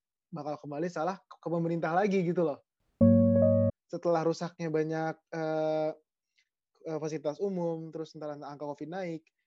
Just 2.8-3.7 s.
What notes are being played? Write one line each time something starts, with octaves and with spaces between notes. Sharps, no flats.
G#2 F#3 A#3 C#5
C#5
D#5